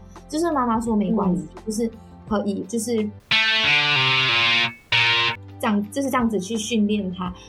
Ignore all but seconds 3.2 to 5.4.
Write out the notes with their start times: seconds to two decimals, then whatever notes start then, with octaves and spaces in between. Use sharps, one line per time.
3.32 A3
3.64 D3
3.96 C3
4.29 A#2
4.93 A#2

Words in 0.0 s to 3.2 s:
就是妈妈说没关系，嗯、就是可以，就是